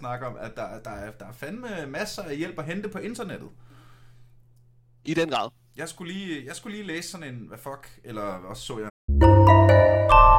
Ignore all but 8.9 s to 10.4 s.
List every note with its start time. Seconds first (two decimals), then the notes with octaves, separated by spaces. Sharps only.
9.08 C#2
9.21 G2 E4 C5 A#5
9.47 E5 F5 B5
9.69 C5 D5 D#5 G#5
10.09 D1 A5 C6 D6